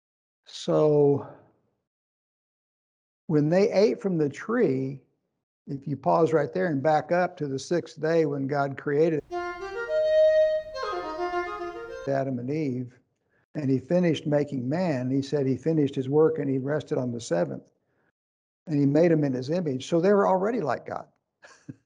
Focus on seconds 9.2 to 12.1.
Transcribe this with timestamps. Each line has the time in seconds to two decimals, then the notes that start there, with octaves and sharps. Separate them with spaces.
9.30 F4
9.59 G4
9.73 A#4
9.87 D#5
10.02 D#5
10.73 C5
10.83 G#4
10.92 F4
11.01 D#4
11.16 F4
11.31 F4
11.45 G#4
11.59 F4
11.73 A#4
11.87 C5